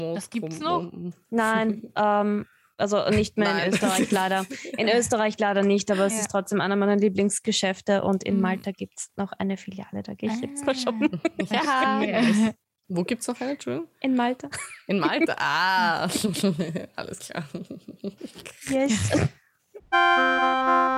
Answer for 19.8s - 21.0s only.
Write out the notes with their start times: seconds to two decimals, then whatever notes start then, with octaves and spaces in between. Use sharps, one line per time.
19.93 F4 G5
20.17 C4
20.42 C4
20.67 F4